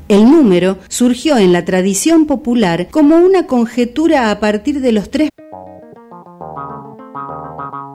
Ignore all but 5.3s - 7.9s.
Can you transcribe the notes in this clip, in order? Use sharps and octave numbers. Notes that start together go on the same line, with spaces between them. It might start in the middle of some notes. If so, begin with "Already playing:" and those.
D#4
F#2
D#4
A#3
A#3
F3
F3
D#2
C#3
A3
A3
C4
C#3
D#2
C4
C#3
C#3